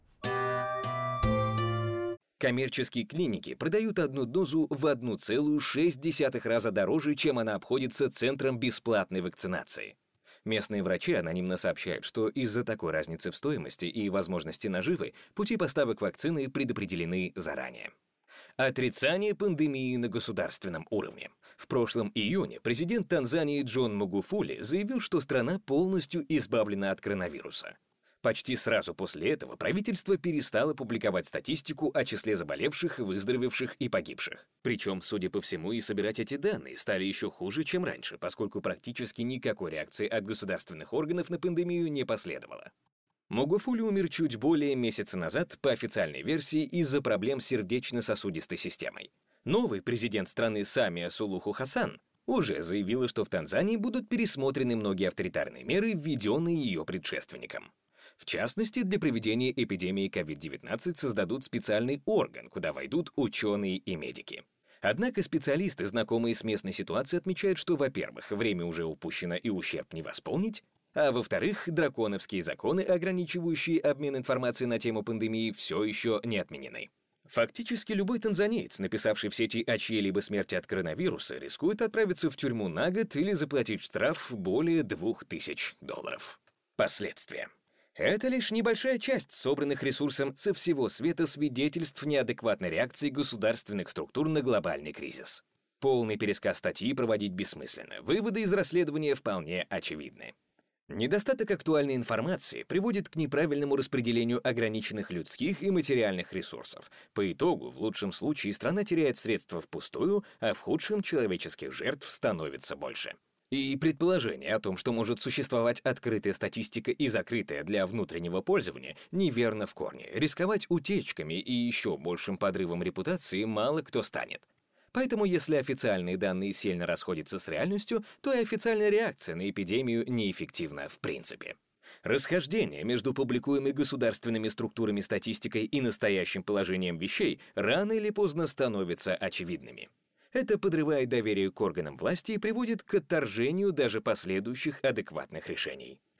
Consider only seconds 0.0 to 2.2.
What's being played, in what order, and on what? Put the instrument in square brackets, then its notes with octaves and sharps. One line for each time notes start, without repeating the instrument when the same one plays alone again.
[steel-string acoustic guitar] B2 B3 [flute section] G4 D#5 [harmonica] D6
[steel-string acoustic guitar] B2 [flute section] E5
[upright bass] A2 [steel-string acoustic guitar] G4 [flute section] C5
[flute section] F4 [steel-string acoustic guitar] D5